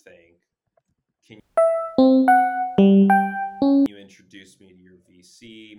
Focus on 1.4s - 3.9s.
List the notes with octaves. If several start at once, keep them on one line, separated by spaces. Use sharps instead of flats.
E5
C4
F#5
G3
G5
C#4